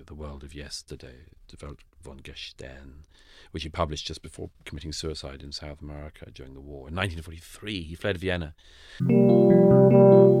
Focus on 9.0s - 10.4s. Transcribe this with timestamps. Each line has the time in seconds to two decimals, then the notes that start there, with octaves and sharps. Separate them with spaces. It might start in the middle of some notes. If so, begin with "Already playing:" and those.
Already playing: C3 F3
9.09 G3 A#3
9.29 F4
9.50 F3
9.71 C3
9.91 G3 A#3
10.12 F4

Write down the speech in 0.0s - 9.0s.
The World of Yesterday, Die Welt von Gestern, which he published just before committing suicide in South America during the war in 1943. He fled Vienna